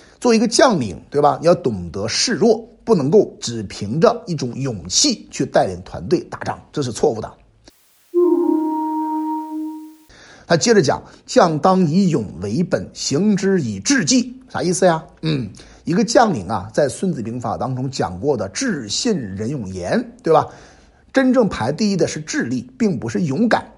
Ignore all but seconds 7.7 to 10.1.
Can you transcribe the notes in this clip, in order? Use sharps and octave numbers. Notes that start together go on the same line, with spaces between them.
F4
D#4
C#4
D#4